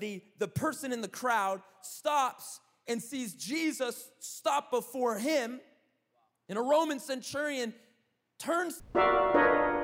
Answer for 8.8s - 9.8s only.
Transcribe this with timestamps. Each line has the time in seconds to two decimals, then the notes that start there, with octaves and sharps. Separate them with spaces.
8.95 F4 F#4 A#4 D5 E5 F5
9.34 D4 F4 A#4 B4 C#5 D#5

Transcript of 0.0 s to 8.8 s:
the, the person in the crowd, stops and sees Jesus stop before him. And a Roman centurion turns